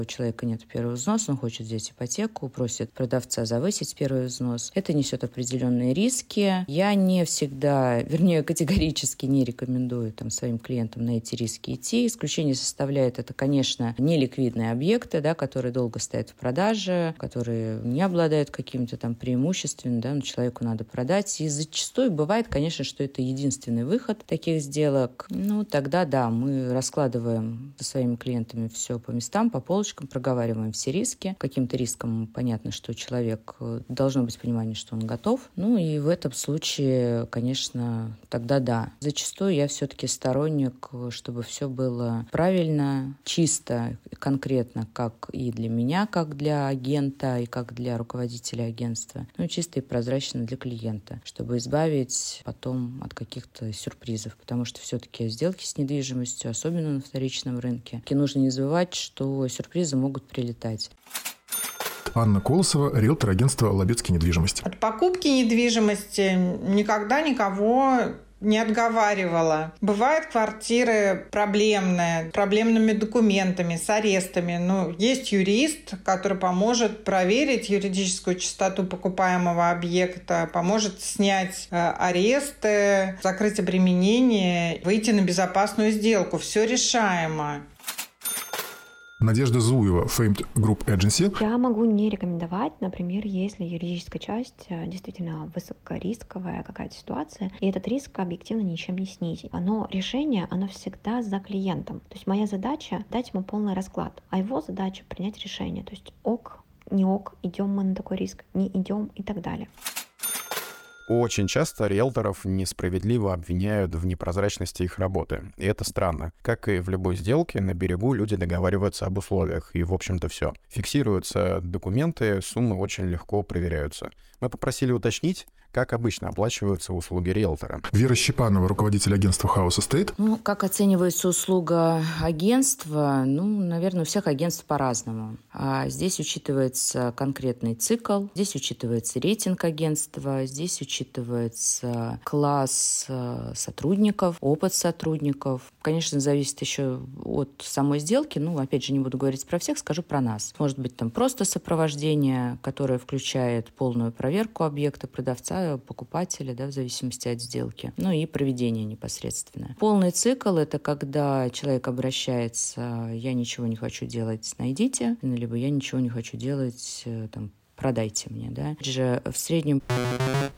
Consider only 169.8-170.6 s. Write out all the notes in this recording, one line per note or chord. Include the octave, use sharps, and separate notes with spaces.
B2
C3
C#3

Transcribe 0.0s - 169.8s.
человека нет первый взнос, он хочет взять ипотеку, просит продавца завысить первый взнос. Это несет определенные риски. Я не всегда, вернее, категорически не рекомендую там, своим клиентам на эти риски идти. Исключение составляет это, конечно, неликвидные объекты, да, которые долго стоят в продаже, которые не обладают какими-то там преимуществами, да, но человеку надо продать. И зачастую бывает, конечно, что это единственный выход таких сделок. Ну, тогда да, мы раскладываем со своими клиентами все по местам, по полочкам, проговариваем оцениваем все риски. Каким-то риском понятно, что человек э, должно быть понимание, что он готов. Ну и в этом случае, конечно, тогда да. Зачастую я все-таки сторонник, чтобы все было правильно, чисто, конкретно, как и для меня, как для агента и как для руководителя агентства. Ну чисто и прозрачно для клиента, чтобы избавить потом от каких-то сюрпризов. Потому что все-таки сделки с недвижимостью, особенно на вторичном рынке, нужно не забывать, что сюрпризы могут прилететь прилетать. Анна Колосова, риэлтор агентства «Лобецкий недвижимость». От покупки недвижимости никогда никого не отговаривала. Бывают квартиры проблемные, проблемными документами, с арестами. Ну, есть юрист, который поможет проверить юридическую чистоту покупаемого объекта, поможет снять э, аресты, закрыть обременение, выйти на безопасную сделку. Все решаемо. Надежда Зуева, Famed Group Agency. Я могу не рекомендовать, например, если юридическая часть э, действительно высокорисковая какая-то ситуация, и этот риск объективно ничем не снизить. Но решение, оно всегда за клиентом. То есть моя задача дать ему полный расклад, а его задача принять решение. То есть ок, не ок, идем мы на такой риск, не идем и так далее. Очень часто риэлторов несправедливо обвиняют в непрозрачности их работы. И это странно. Как и в любой сделке, на берегу люди договариваются об условиях, и, в общем-то, все. Фиксируются документы, суммы очень легко проверяются. Мы попросили уточнить, как обычно оплачиваются услуги риэлтора? Вера Щепанова, руководитель агентства House Estate. Ну, как оценивается услуга агентства? Ну, наверное, у всех агентств по-разному. А здесь учитывается конкретный цикл, здесь учитывается рейтинг агентства, здесь учитывается класс э, сотрудников, опыт сотрудников. Конечно, зависит еще от самой сделки. Ну, опять же, не буду говорить про всех, скажу про нас. Может быть, там просто сопровождение, которое включает полную проверку объекта продавца, покупателя, да, в зависимости от сделки. Ну и проведение непосредственно. Полный цикл– это когда человек обращается, я ничего не хочу делать, найдите, либо я ничего не хочу делать, э, там, продайте мне, да. Же в среднем